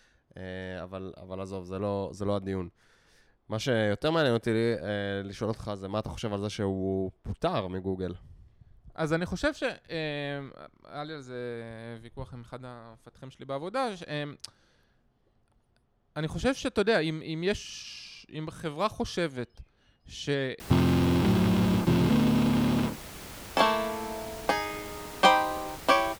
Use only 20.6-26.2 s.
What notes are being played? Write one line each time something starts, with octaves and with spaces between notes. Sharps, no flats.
F2 A2 C3 F3
A#1 F#2 A2 F#3
C#2 A2 C3 F3
D1 D3 A3 B3
A3 A#3 E4 A4
D#4 G#4
D#4 G4 C5 G5 B5
E4 G4 C#5